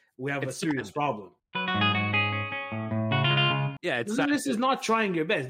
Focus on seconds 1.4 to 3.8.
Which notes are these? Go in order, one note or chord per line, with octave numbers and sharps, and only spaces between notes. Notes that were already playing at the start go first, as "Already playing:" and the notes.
F#3 B4
F#4
G#2
G#4
G#2 F#4
C#4 G#4
C#4
C#4
A2
A2
C#3 F#4
F4
G#3
F4
C#3